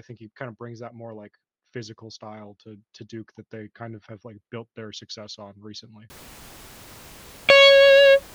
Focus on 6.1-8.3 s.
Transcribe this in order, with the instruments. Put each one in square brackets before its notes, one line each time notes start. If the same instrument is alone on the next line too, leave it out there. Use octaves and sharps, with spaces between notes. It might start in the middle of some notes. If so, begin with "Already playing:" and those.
[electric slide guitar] C#5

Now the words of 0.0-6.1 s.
think he kind of brings that more like physical style to to Duke that they kind of have like built their success on recently.